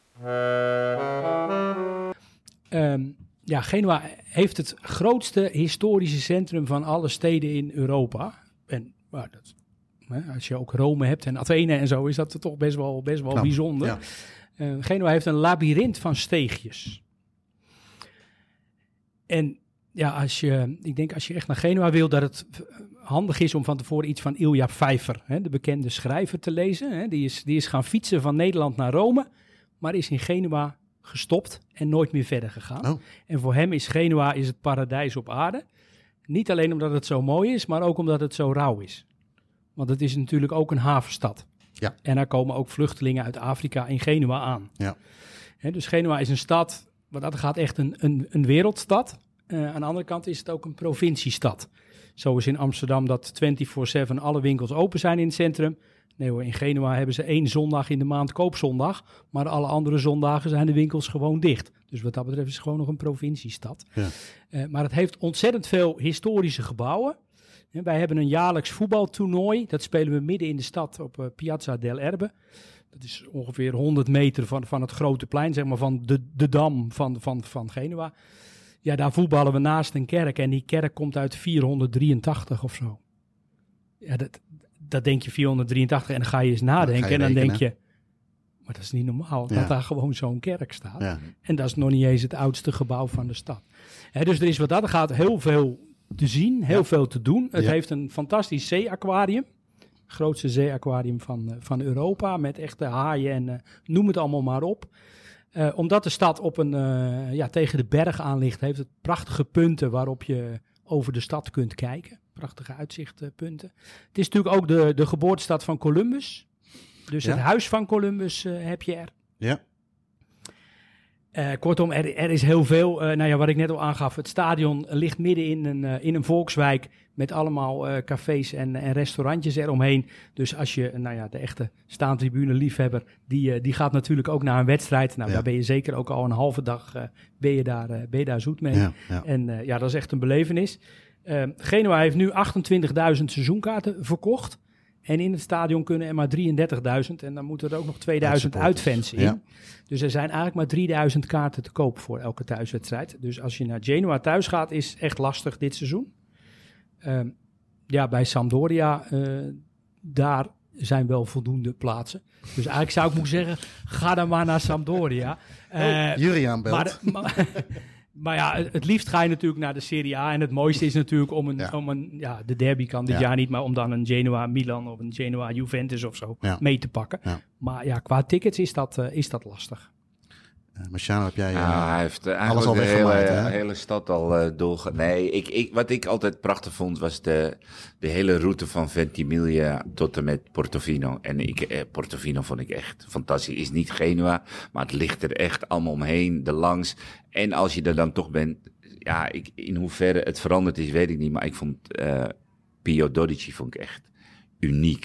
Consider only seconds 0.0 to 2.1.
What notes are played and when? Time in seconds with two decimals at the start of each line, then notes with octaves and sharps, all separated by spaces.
0.18 B2
0.96 C#3
1.22 E3
1.47 G3
1.74 F#3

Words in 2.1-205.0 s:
Ehm, ja, Genua heeft het grootste historische centrum van alle steden in Europa. En nou, dat, hè, als je ook Rome hebt en Athene en zo, is dat toch best wel, best wel Knap, bijzonder. ja. Eh, Genua heeft een labyrint van steegjes. En ja, als je, ik denk als je echt naar Genua wil, dat het eh, handig is om van tevoren iets van Ilja Pfeiffer, hè, de bekende schrijver, te lezen. Hè. Die, is, die is gaan fietsen van Nederland naar Rome, maar is in Genua gestopt en nooit meer verder gegaan. Oh. En voor hem is Genua is het paradijs op aarde. Niet alleen omdat het zo mooi is, maar ook omdat het zo rauw is. Want het is natuurlijk ook een havenstad. Ja. En daar komen ook vluchtelingen uit Afrika in Genua aan. Ja. Hè, dus Genua is een stad, wat dat gaat echt een, een, een wereldstad. Eh, aan de andere kant is het ook een provinciestad. Zoals in Amsterdam dat 24-7 alle winkels open zijn in het centrum. Nee hoor, in Genua hebben ze één zondag in de maand koopzondag. Maar alle andere zondagen zijn de winkels gewoon dicht. Dus wat dat betreft is het gewoon nog een provinciestad. Ja. Eh, maar het heeft ontzettend veel historische gebouwen. Wij hebben een jaarlijks voetbaltoernooi. Dat spelen we midden in de stad op eh, Piazza del Erbe. Dat is ongeveer 100 meter van, van het grote plein, zeg maar van de, de dam van, van, van Genua. Ja, daar voetballen we naast een kerk en die kerk komt uit 483 of zo. Ja, dat, dat denk je 483 en dan ga je eens nadenken je en dan denk je, maar dat is niet normaal Ja. dat daar gewoon zo'n kerk staat. Ja. En dat is nog niet eens het oudste gebouw van de stad. Dus er is wat dat er gaat heel veel te zien, heel veel te doen. Het heeft een fantastisch zeeaquarium. Grootste zeeaquarium van, eh, van Europa. Met echte haaien en eh, noem het allemaal maar op. Eh, omdat de stad op een, eh, ja, tegen de berg aan ligt, heeft het prachtige punten waarop je over de stad kunt kijken. Prachtige uitzichtpunten. Het is natuurlijk ook de, de geboortestad van Columbus. Dus Ja. het huis van Columbus eh, heb je er. Ja. Eh, kortom, er, er is heel veel. eh, nou ja, wat ik net al aangaf. Het stadion ligt midden in een, eh, in een volkswijk. Met allemaal cafés en, en restaurantjes eromheen. Dus als je, nou ja, de echte staantribune liefhebber. Die, die gaat natuurlijk ook naar een wedstrijd. Nou, Ja. daar ben je zeker ook al een halve dag. ben, je daar, ben je daar zoet mee. Ja, ja. En ja, dat is echt een belevenis. Genua heeft nu 28.000 seizoenkaarten verkocht. En in het stadion kunnen er maar 33.000. En dan moeten er ook nog 2000 Uitsupporters, uitfans in. ja. Dus er zijn eigenlijk maar 3000 kaarten te koop voor elke thuiswedstrijd. Dus als je naar Genoa thuis gaat, is echt lastig dit seizoen. Ehm, ja, bij Sampdoria, eh, daar zijn wel voldoende plaatsen. Dus eigenlijk zou ik moeten zeggen, ga dan maar naar Sampdoria. Eh, Juriaan belt. maar, maar, maar ja, het liefst ga je natuurlijk naar de Serie A. En het mooiste is natuurlijk om een, Ja. om een ja, de derby kan dit Ja. jaar niet, maar om dan een Genoa Milan of een Genoa Juventus of zo Ja. mee te pakken. Maar ja, qua tickets is dat, eh, is dat lastig. Eh, Marciano, heb jij... Ja, hij heeft eh, alles al de hele, hele stad al eh doorge... Nee, ik, ik, wat ik altijd prachtig vond was de, de hele route van Ventimiglia tot en met Portofino. En ik, eh, Portofino vond ik echt fantastisch. Is niet Genua, maar het ligt er echt allemaal omheen, er langs. En als je er dan toch bent, ja, ik, in hoeverre het veranderd is, weet ik niet. Maar ik vond Pio Dodici vond ik echt uniek.